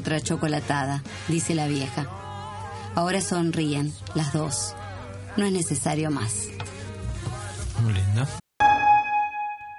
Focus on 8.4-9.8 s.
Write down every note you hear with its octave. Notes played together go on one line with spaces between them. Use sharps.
G#5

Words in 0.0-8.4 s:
otra chocolatada, dice la vieja. Ahora sonríen, las dos. No es necesario más. Muy lindo,